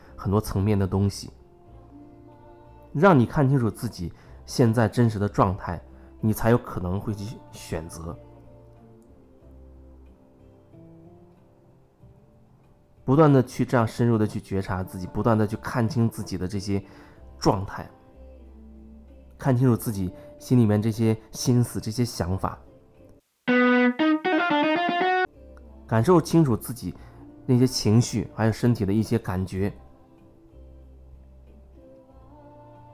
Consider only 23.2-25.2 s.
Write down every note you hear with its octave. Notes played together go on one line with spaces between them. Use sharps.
B3
D#4
F#4
D#4
F4
D4
D#4
F4
F4
F#4